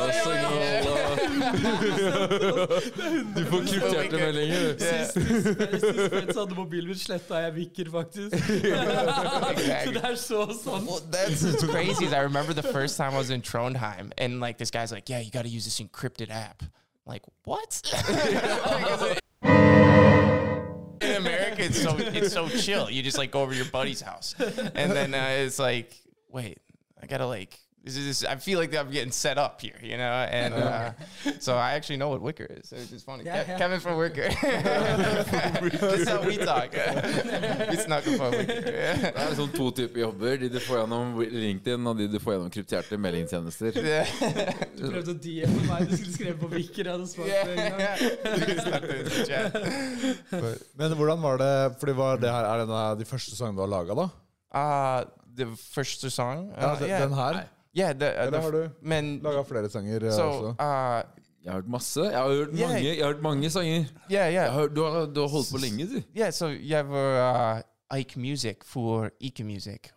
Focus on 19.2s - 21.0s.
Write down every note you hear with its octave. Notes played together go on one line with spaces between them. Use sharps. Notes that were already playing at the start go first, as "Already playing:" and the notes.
F2 G#2 D3 B4 C5 D#5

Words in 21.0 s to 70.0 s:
in America, it's so it's so chill. You just like go over your buddy's house, and then uh, it's like, wait, I gotta like. This is, I feel like I'm getting set up here, you know, and uh, so I actually know what Wicker is. So it's just funny. Yeah, Ke- yeah. Kevin from Wicker. That's how we talk. we snuck up on Wicker. Det er sånn to typer jobber. De du får gjennom LinkedIn, og de du får gjennom krypterte meldingstjenester. Du prøvde å DM meg, du skulle skrevet på Wicker. Jeg hadde svart på the chat. Men hvordan var det Fordi var det her Er det de første sangene du har laga, da? Uh, the first song. Ja, Uh, den, yeah. den her? Yeah, the, uh, Eller the har du men laga flere sanger? eh, so også? uh, Jeg har hørt masse. Jeg har hørt Yeah. mange, jeg har hørt mange sanger. yeah, Jeg yeah, har, hørt- du, har, du har holdt på lenge, du. yeah. So you have uh, Ike Music for Ike Music.